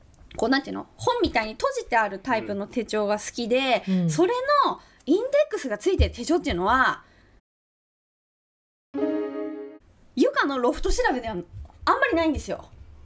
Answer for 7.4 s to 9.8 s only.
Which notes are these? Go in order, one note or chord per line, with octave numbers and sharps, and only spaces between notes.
C#4 D#4 G#4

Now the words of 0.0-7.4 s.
こうなんていうの本みたいに閉じてあるタイプの手帳が好きで、うん。それのインデックスがついてる手帳っていうのは